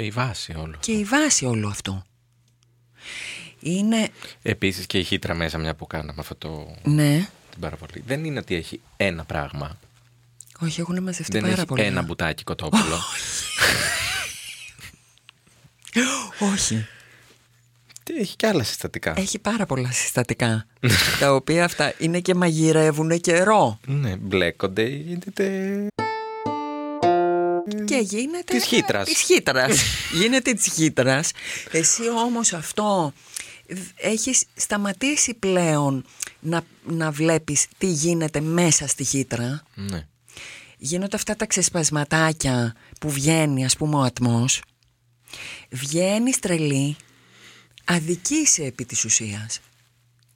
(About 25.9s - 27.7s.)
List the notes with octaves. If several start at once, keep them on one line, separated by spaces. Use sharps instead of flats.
A4
D4
F3